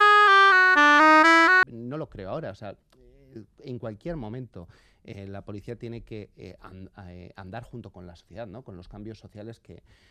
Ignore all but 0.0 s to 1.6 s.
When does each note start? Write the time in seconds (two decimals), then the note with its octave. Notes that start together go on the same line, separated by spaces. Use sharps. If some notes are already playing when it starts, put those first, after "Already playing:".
Already playing: G#4
0.28 G4
0.52 F#4
0.76 D4
0.99 D#4
1.24 E4
1.48 F#4